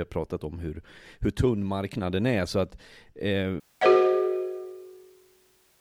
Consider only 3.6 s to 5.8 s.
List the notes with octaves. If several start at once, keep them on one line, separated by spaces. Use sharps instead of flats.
F#4 G#4 A#4 C5 D#5 F#5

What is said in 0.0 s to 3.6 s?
pratat om hur, hur tunn marknaden är. Så att eh,